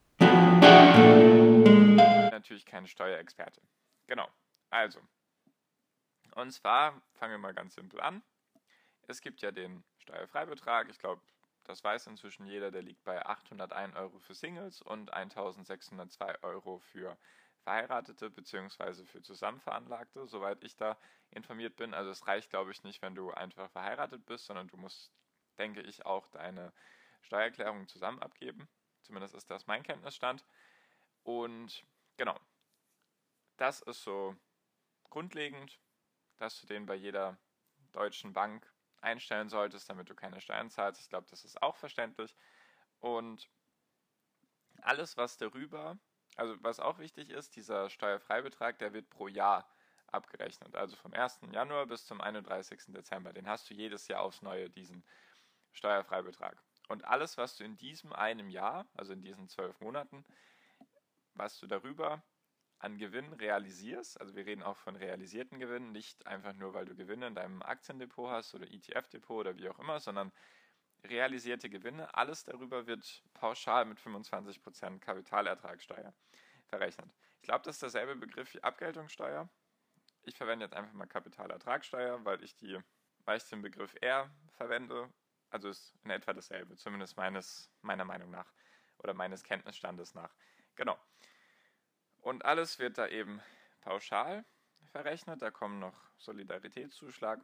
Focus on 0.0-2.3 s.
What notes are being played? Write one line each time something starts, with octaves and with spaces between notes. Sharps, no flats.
F3 B3 F#4
D4 F#4 G#4 E5 F#5 G5
A#2 A3
G#3
F5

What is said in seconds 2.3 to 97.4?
natürlich kein Steuerexperte. Genau. Also, und zwar fangen wir mal ganz simpel an. Es gibt ja den Steuerfreibetrag. Ich glaube, das weiß inzwischen jeder. Der liegt bei 801 Euro für Singles und 1602 Euro für Verheiratete bzw. für Zusammenveranlagte, soweit ich da informiert bin. Also es reicht, glaube ich, nicht, wenn du einfach verheiratet bist, sondern du musst, denke ich, auch deine Steuererklärung zusammen abgeben. Zumindest ist das mein Kenntnisstand. Und genau, das ist so grundlegend dass du den bei jeder deutschen Bank einstellen solltest, damit du keine Steuern zahlst. Ich glaube, das ist auch verständlich. Und alles, was darüber, also was auch wichtig ist, dieser Steuerfreibetrag, der wird pro Jahr abgerechnet. Also vom 1. Januar bis zum 31. Dezember. Den hast du jedes Jahr aufs Neue, diesen Steuerfreibetrag. Und alles, was du in diesem einem Jahr, also in diesen zwölf Monaten, was du darüber an Gewinn realisierst, also wir reden auch von realisierten Gewinnen, nicht einfach nur, weil du Gewinne in deinem Aktiendepot hast oder ETF-Depot oder wie auch immer, sondern realisierte Gewinne, alles darüber wird pauschal mit 25% Kapitalertragssteuer verrechnet. Ich glaube, das ist derselbe Begriff wie Abgeltungssteuer. Ich verwende jetzt einfach mal Kapitalertragssteuer, weil ich, die, weil den Begriff R verwende. Also ist in etwa dasselbe, zumindest meines, meiner Meinung nach oder meines Kenntnisstandes nach. Genau. Und alles wird da eben pauschal verrechnet. Da kommen noch Solidaritätszuschlag